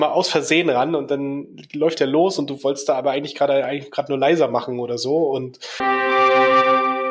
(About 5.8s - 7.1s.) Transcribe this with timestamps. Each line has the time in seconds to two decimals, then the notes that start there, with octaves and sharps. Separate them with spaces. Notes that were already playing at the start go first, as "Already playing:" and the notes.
Already playing: C4 G4
6.09 D6
6.45 D6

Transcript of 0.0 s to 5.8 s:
da mal aus Versehen ran und dann läuft der los und du wolltest da aber eigentlich gerade eigentlich gerade nur leiser machen oder so und